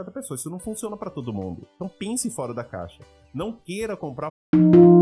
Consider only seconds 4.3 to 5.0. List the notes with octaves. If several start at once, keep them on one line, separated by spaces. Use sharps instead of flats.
F3 D#4
F4
F3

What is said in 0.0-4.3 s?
cada pessoa. Isso não funciona para todo mundo. Então pense fora da caixa. Não queira comprar